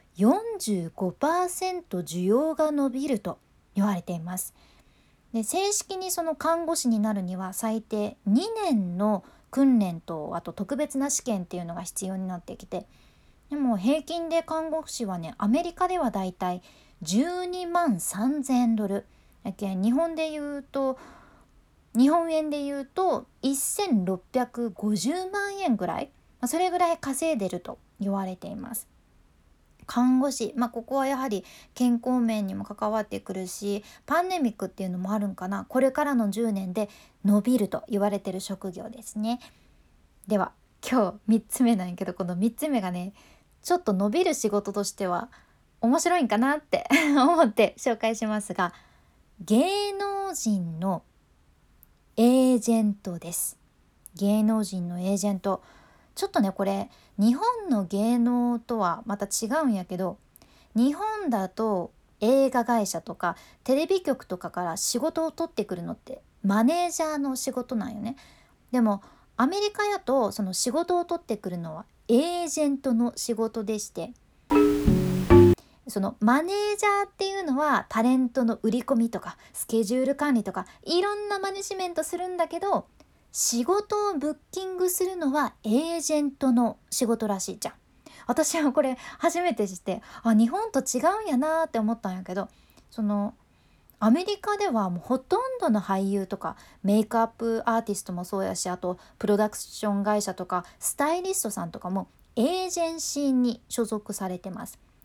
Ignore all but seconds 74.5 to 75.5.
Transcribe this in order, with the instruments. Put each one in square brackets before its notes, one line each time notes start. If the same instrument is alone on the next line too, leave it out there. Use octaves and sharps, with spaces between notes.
[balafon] D4 G#4
[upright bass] C#3 F#3
[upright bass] G2 [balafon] C4 F4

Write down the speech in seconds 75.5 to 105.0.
そのマネージャーっていうのはタレントの売り込みとかスケジュール管理とかいろんなマネジメントするんだけど仕事をブッキングするのはエージェントの仕事らしいじゃん。私はこれ初めて知ってあ日本と違うんやなって思ったんやけどそのアメリカではもうほとんどの俳優とかメイクアップアーティストもそうやしあとプロダクション会社とかスタイリストさんとかもエージェンシーに所属されてます。